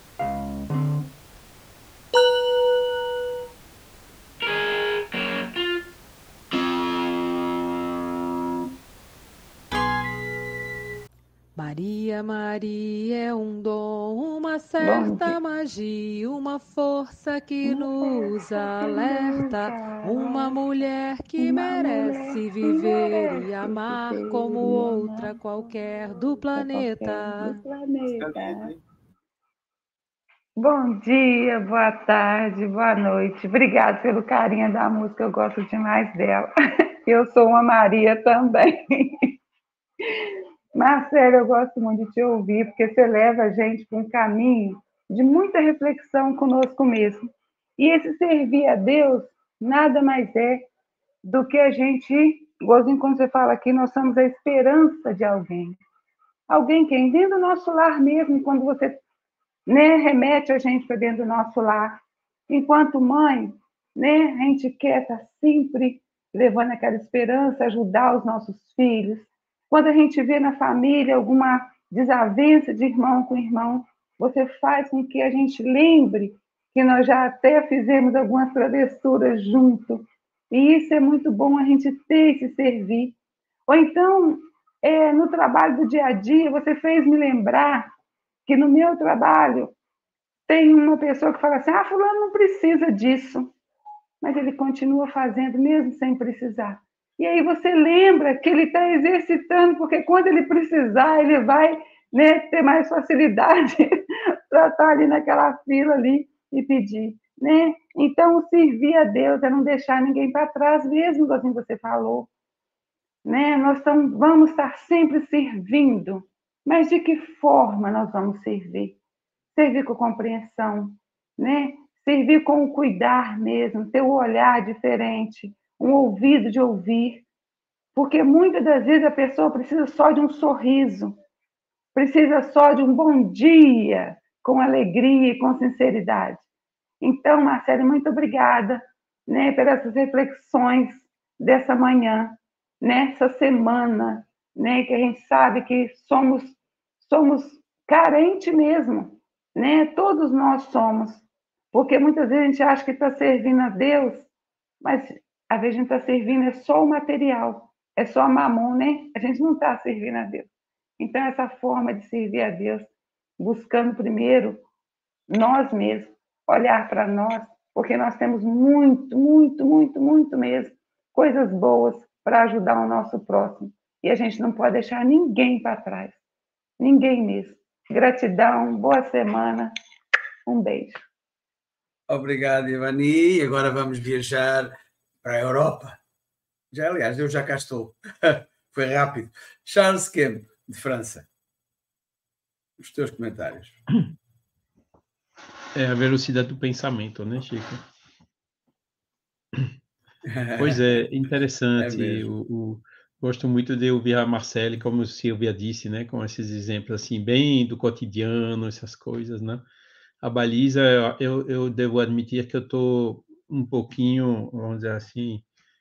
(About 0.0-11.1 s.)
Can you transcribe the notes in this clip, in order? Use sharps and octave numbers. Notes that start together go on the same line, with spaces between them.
C#2 F5
D3 C4
B4 A#5 F#6 F#7
G#4 A#4
F#3 A#3
F4
F3 C4
B1 G#4 B4 G#5 C6 F6
B6